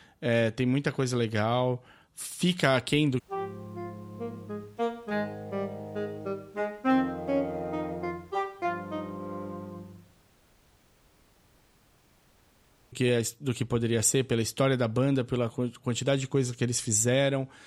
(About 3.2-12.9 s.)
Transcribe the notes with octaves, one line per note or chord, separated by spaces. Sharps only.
G#2 F3 G4
F4
A#3
G#3
A#3
G#2 D#3 G#3
G3
G#3
G3
G#3
F2 D#3 C4
C#4
D#4
F4
G4
G2 F3 F4
D#4